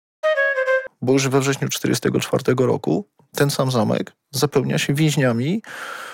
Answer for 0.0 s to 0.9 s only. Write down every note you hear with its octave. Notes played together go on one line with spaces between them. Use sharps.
D#5
C#5
C5
C5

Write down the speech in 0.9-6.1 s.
bo już we wrześniu 1944 roku, ten sam zamek zapełnia się więźniami